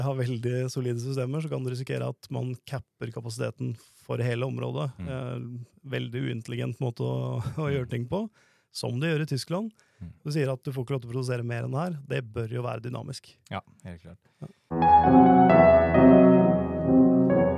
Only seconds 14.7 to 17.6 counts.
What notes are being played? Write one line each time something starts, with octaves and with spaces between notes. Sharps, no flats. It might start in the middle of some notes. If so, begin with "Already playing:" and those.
Already playing: E2
G#5
C3 F#3 C4 F#5
F#5
E2 E5
C3 F#3 C4 D#5
E2
C3 F#3 C4
E2 C#5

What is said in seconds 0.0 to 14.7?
har veldig solide systemer, så kan du risikere at man capper kapasiteten for hele området. Mm. Veldig uintelligent måte å, å gjøre ting på, som de gjør i Tyskland. Mm. Du sier at du får ikke lov til å produsere mer enn det her. Det bør jo være dynamisk. Ja, helt klart. Ja.